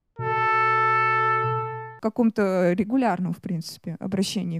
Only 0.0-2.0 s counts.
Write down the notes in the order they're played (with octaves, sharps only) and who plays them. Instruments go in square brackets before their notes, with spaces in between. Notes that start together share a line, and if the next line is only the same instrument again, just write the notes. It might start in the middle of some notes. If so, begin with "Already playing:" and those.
[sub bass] B2 [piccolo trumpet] A4